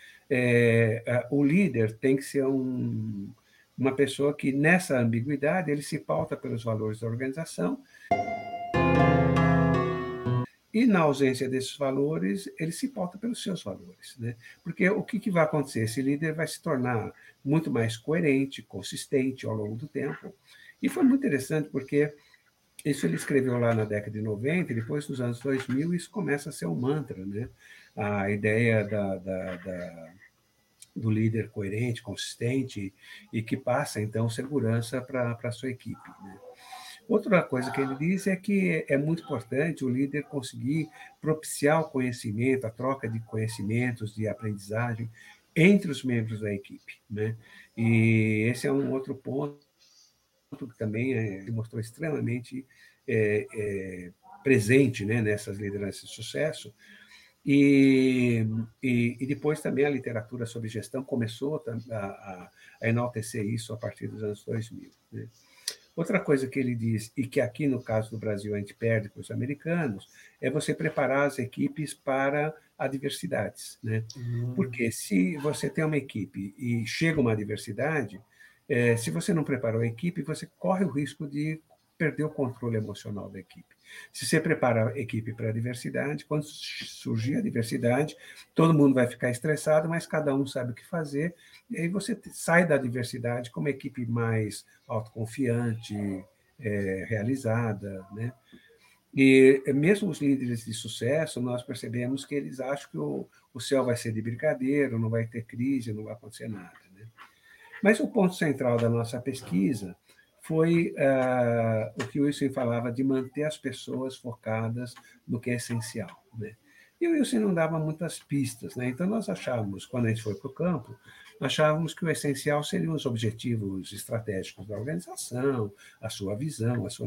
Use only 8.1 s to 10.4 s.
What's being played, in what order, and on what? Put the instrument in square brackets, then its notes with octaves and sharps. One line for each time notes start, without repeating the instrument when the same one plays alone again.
[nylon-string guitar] F5
[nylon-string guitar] E2 C3 [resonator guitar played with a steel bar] F4
[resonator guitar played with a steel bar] D3 F5
E3
F#4
[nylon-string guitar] B2